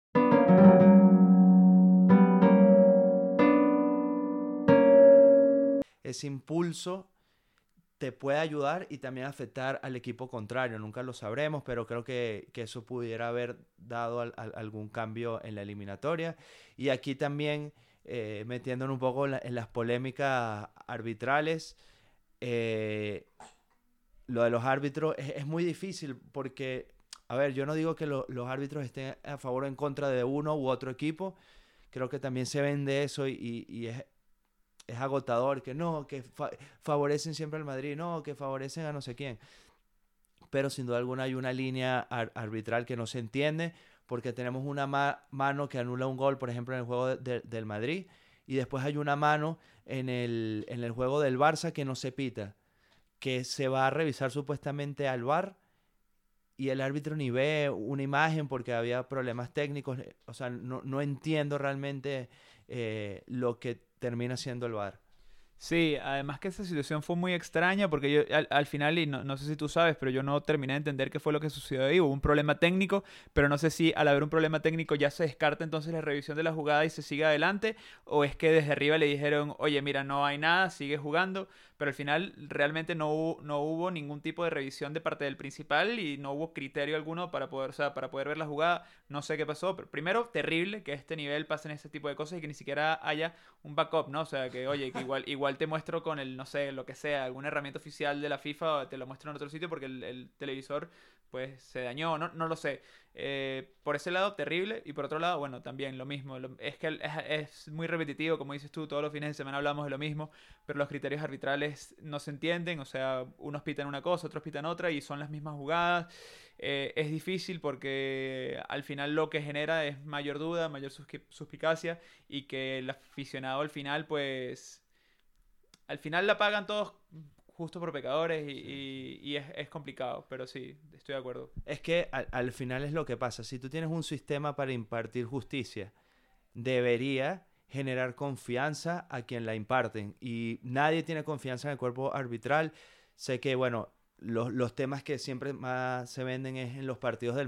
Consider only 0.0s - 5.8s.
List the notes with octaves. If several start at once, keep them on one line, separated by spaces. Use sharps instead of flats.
B3 D4
A#3 C#4
F#3 A#3
G3
F#3 A#3
F#3 A#3
G3 B3
A#3 C#4
B3 D4
A#3 C#4